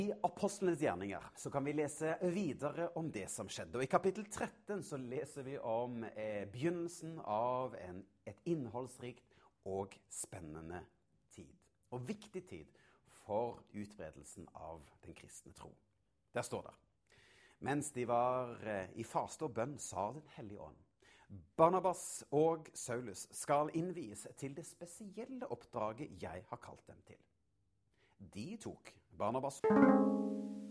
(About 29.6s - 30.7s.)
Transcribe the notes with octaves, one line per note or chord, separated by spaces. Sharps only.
A4
G#3
C#4
C4
G#3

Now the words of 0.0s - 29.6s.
I apostlenes gjerninger så kan vi lese videre om det som skjedde. Og I kapittel 13 så leser vi om eh, begynnelsen av en, et innholdsrikt og spennende tid. Og viktig tid for utbredelsen av den kristne tro. Der står det mens de var eh, i faste og bønn, sa Den hellige ånd. Barnabas og Saulus skal innvies til det spesielle oppdraget jeg har kalt dem til. De tok Barnabas